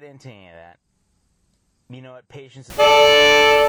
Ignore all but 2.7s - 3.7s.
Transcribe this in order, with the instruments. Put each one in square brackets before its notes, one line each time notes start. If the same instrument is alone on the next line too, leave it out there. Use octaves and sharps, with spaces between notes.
[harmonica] A4 D5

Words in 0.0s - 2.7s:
into any of that, you know what? Patience